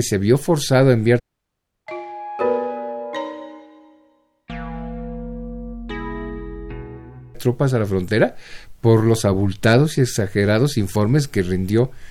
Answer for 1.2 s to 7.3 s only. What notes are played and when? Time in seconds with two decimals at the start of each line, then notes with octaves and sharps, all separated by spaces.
1.88 F4 D#5 G#5
2.39 B3 F#4 G4 A#4 B4 D5
3.13 D#4 C#5 A#5
4.50 F#1 E3 A#3 F5
5.89 C2 E4 G#4 A#6
6.70 B2